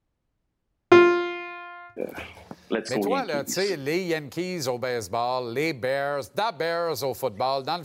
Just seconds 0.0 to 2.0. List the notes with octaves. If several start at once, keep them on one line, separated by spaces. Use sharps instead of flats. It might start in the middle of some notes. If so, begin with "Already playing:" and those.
F4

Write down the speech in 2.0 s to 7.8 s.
euh, let's Mais go. toi, Yankees. là, tu sais, les Yankees au baseball, les Bears, the Bears au football, dans le